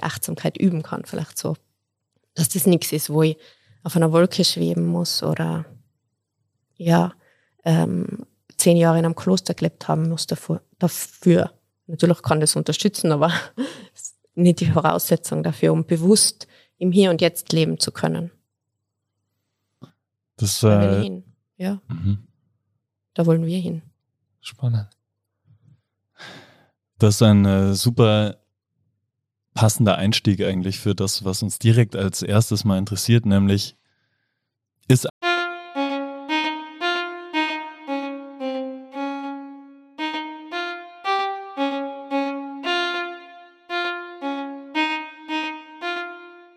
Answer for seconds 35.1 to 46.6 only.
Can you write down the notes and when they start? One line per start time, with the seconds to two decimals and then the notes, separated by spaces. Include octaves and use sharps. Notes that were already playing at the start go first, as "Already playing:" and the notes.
35.23 F4
35.76 C#4
36.29 D#4
36.81 F4
37.34 D#4
37.88 C#4
38.40 C4
38.94 C#4
39.99 D#4
40.52 F4
41.05 G4
41.57 C#4
42.11 C#4
42.64 F4
43.70 F4
44.22 C#4
44.75 D#4
45.29 D#4
45.82 F4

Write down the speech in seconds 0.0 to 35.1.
Achtsamkeit üben kann. Vielleicht so, dass das nichts ist, wo ich auf einer Wolke schweben muss oder ja, ähm, zehn Jahre in einem Kloster gelebt haben muss dafür. dafür. Natürlich kann das unterstützen, aber nicht die Voraussetzung dafür, um bewusst im Hier und Jetzt leben zu können. Das, Da will äh, ich hin. Ja, mhm. da wollen wir hin. Spannend. Das ist ein äh, super passender Einstieg eigentlich für das, was uns direkt als erstes mal interessiert, nämlich ist